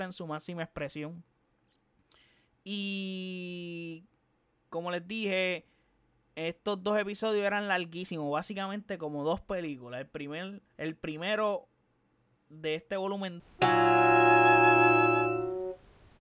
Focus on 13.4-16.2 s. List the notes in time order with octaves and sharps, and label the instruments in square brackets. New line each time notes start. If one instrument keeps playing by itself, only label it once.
[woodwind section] A#2 D#4 E6 [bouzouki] F#3 [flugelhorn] F4 [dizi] G#5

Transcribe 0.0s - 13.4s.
en su máxima expresión. Y como les dije, estos dos episodios eran larguísimos, básicamente como dos películas. El, primer, el primero de este volumen